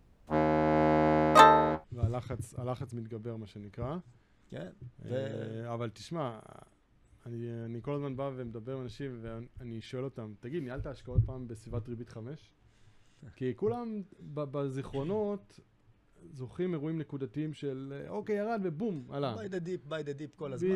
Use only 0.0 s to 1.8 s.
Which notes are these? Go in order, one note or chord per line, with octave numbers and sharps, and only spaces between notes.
D#2
A4 C5 D#5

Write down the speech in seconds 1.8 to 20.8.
והלחץ הלחץ מתגבר, מה שנקרא. כן. ו... אה, אבל תשמע, אני, אני כל הזמן בא ומדבר עם אנשים ואני שואל אותם, תגיד, ניהלת השקעות פעם בסביבת ריבית 5? כי כולם בזיכרונות זוכרים אירועים נקודתיים של אוקיי, ירד ובום, עלה. by the deep, by the deep כל הזמן.